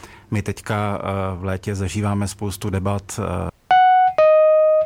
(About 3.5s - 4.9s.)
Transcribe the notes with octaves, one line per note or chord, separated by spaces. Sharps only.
F#5
D#5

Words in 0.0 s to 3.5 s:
my teďka eh, v létě zažíváme spoustu debat eh,